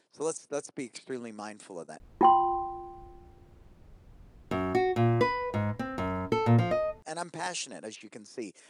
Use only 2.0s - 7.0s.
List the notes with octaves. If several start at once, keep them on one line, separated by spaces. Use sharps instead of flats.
F4 G5 C6
F#2
F#4
A#2
B4
G#2
C4
F#2
A4
A#2
F3
D#5